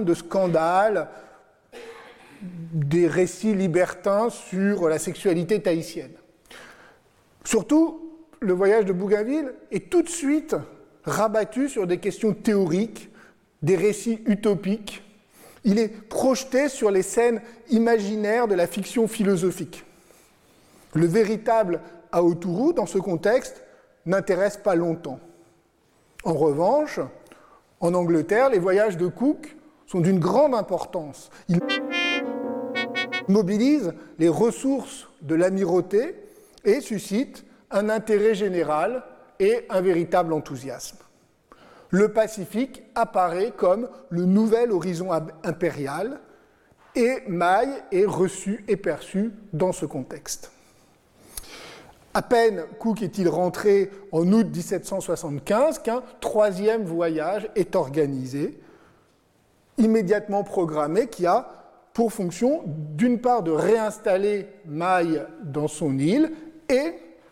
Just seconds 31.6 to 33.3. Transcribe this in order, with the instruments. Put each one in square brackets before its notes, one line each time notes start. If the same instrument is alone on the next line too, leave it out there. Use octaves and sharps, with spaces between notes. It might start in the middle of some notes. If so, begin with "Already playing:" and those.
Already playing: [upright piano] B3 C4 D4
[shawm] G4
F4
[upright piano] D4
B3 C#4
A#3
B3
A#3 C4
[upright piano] A#3 C4 [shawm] F#4
[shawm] F#4
F#4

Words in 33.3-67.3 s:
mobilisent les ressources de l'amirauté et suscitent un intérêt général et un véritable enthousiasme. Le Pacifique apparaît comme le nouvel horizon impérial et Maille est reçu et perçu dans ce contexte. À peine Cook est-il rentré en août 1775 qu'un troisième voyage est organisé, immédiatement programmé, qui a pour fonction d'une part de réinstaller Maille dans son île et